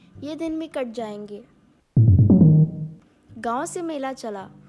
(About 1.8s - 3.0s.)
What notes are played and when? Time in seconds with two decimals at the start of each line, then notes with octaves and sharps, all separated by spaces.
1.97 A2
2.08 F#2
2.19 G#2
2.30 F#3
2.41 D#3